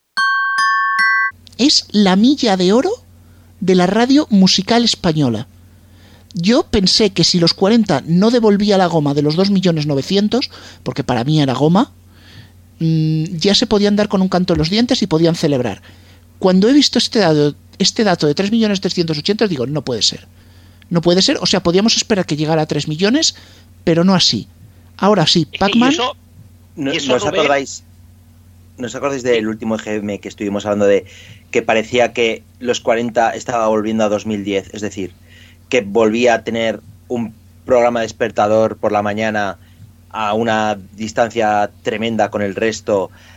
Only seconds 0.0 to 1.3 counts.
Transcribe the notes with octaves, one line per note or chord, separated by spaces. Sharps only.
C#6 G6
C#6 A6
G6 B6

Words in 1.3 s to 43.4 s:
es la milla de oro de la radio musical española. Yo pensé que si los 40 no devolvía la goma de los 2.900.000, porque para mí era goma, mm, ya se podían dar con un canto en los dientes y podían celebrar. Cuando he visto este dato, este dato de 3.380.000, digo, no puede ser. No puede ser, o sea, podíamos esperar que llegara a 3 millones, pero no así. Ahora sí, Y Pac-Man, eso, ¿No, Y eso ¿no os acordáis? ¿No os acordáis del último EGM que estuvimos hablando de que parecía que los 40 estaba volviendo a 2010? Es decir, que volvía a tener un programa despertador por la mañana a una distancia tremenda con el resto,